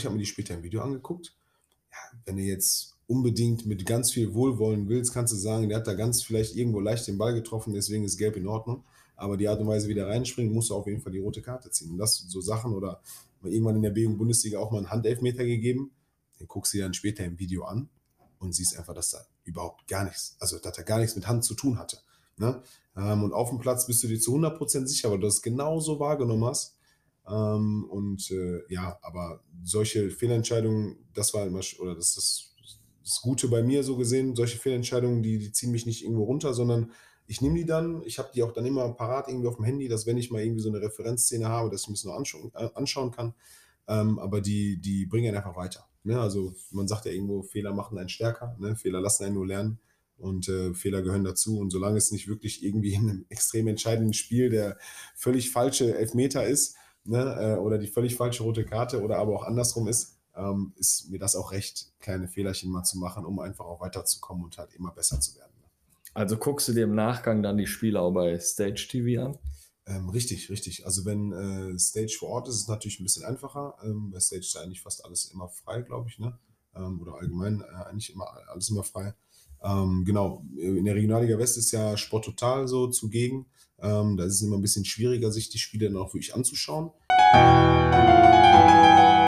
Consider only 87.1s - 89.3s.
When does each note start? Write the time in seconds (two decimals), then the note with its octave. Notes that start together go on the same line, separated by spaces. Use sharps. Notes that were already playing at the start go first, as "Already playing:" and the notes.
Already playing: F#5
87.19 G#5
87.33 E2 B2 G5
87.92 A2 F3 F#5
88.07 F5
88.23 F#5
88.33 G#5
88.43 G5
88.53 G2 E3 G#5
88.68 G#5
88.83 G5
88.97 F#5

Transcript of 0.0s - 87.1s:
Ich habe mir die später im Video angeguckt. Ja, wenn du jetzt unbedingt mit ganz viel Wohlwollen willst, kannst du sagen, der hat da ganz vielleicht irgendwo leicht den Ball getroffen, deswegen ist gelb in Ordnung. Aber die Art und Weise, wie der reinspringt, musst du auf jeden Fall die rote Karte ziehen. Und das so Sachen oder irgendwann in der B-Bundesliga auch mal einen Handelfmeter gegeben. Den guckst du dir dann später im Video an und siehst einfach, dass da überhaupt gar nichts, also dass er gar nichts mit Hand zu tun hatte. Ne? Ähm, und auf dem Platz bist du dir zu 100% sicher, weil du das genauso wahrgenommen hast. Ähm, und äh, ja, aber solche Fehlentscheidungen, das war immer, oder das ist das, das Gute bei mir so gesehen, solche Fehlentscheidungen, die, die ziehen mich nicht irgendwo runter, sondern ich nehme die dann, ich habe die auch dann immer parat irgendwie auf dem Handy, dass wenn ich mal irgendwie so eine Referenzszene habe, dass ich mir das nur anschauen, äh, anschauen kann. Ähm, aber die, die bringen einfach weiter. Ne? Also man sagt ja irgendwo, Fehler machen einen stärker, ne? Fehler lassen einen nur lernen und äh, Fehler gehören dazu. Und solange es nicht wirklich irgendwie in einem extrem entscheidenden Spiel der völlig falsche Elfmeter ist ne? äh, oder die völlig falsche rote Karte oder aber auch andersrum ist, ähm, ist mir das auch recht, kleine Fehlerchen mal zu machen, um einfach auch weiterzukommen und halt immer besser zu werden. Also guckst du dir im Nachgang dann die Spiele auch bei Stage TV an? Ähm, richtig, richtig. Also wenn äh, Stage vor Ort ist, ist es natürlich ein bisschen einfacher. Ähm, bei Stage ist eigentlich fast alles immer frei, glaube ich, ne? Ähm, oder allgemein äh, eigentlich immer alles immer frei. Ähm, genau, in der Regionalliga West ist ja Sport total so zugegen. Ähm, da ist es immer ein bisschen schwieriger, sich die Spiele dann auch wirklich anzuschauen.